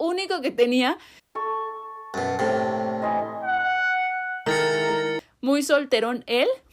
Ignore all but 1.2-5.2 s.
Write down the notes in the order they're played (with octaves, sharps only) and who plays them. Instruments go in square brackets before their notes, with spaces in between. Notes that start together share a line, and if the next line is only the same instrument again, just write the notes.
[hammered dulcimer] A4 C#6
[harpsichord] F#2 B2
[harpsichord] A2 C3 [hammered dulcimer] A#3 D4 A#5
[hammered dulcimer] E3 C5 D#5
[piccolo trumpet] F#5
[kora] D#3 [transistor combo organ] G#3 E4 A4 [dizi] A#5 [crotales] F6 A6 C#7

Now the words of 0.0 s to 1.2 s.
único que tenía